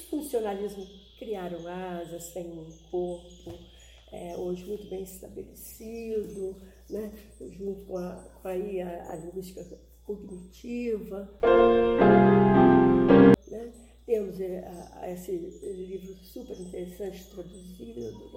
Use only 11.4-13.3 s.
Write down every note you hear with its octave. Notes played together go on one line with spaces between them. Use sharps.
A#3 F4 C5
C3 G3 C4 F4 G#4
F3 C4 G4
C3 G3 A#3 C#4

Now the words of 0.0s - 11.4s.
funcionalismos criaram asas, têm um corpo é, hoje muito bem estabelecido, né? junto com, a, com aí a, a linguística cognitiva.